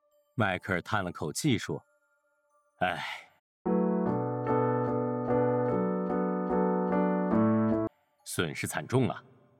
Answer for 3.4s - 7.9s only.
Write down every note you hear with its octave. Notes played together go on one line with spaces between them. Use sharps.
F#3 A3 E4 B4
B2 B3 D4 A4
B2 B3 D4 A4
B2 B3 D4 A4
B2 B3 D4 A4
F#3 B3 D4 A4
F#3 B3 D4 A4
F#3 B3 D4 A4
F#3 B3 D4 A4
A2 A3 E4 A4 D5
A2 A3 E4